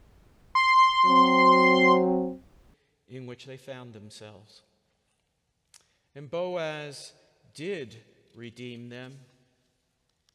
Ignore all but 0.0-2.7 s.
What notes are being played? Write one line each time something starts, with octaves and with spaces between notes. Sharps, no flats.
C6
F#3 C4